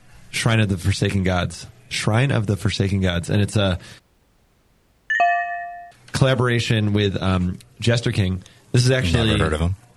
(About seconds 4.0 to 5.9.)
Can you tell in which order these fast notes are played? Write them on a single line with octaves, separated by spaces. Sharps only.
A6 A#6 F5